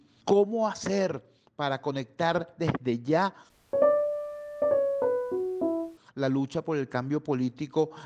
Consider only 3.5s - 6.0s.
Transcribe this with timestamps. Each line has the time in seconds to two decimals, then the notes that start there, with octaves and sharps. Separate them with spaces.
3.73 C#5
3.82 D5
4.62 D5
4.71 C#5
5.02 B4
5.31 F#4
5.61 E4